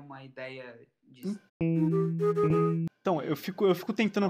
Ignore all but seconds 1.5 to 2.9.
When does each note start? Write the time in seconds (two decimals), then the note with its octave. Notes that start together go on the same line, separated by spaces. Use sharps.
1.61 E3
1.76 D#4
1.91 G4
2.20 G#4
2.36 G#4
2.44 D#3
2.50 E3 G#4